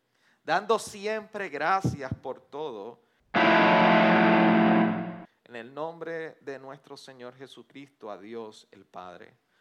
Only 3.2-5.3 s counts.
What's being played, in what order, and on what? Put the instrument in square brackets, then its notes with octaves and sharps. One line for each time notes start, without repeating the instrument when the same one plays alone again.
[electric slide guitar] A2 F3 F#3 D#4 E4